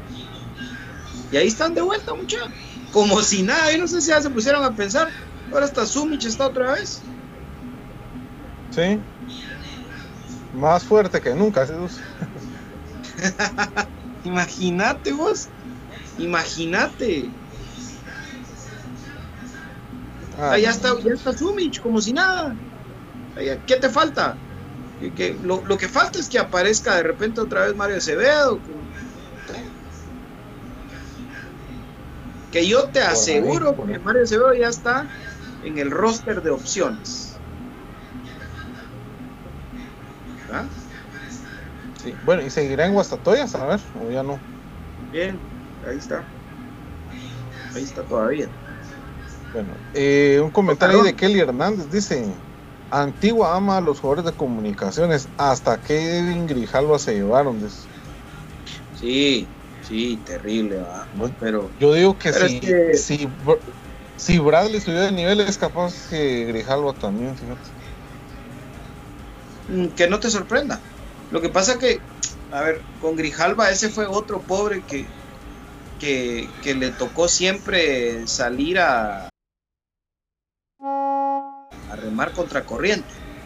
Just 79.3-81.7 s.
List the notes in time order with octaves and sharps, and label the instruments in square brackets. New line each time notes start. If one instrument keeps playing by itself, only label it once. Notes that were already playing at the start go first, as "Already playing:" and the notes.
[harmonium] C#4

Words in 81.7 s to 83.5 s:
a remar contra corriente.